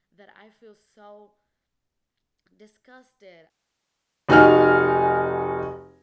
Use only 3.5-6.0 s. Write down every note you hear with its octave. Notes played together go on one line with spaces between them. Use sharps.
F1 D#4 F#4 G#5 F6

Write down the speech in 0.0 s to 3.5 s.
that I feel so disgusted.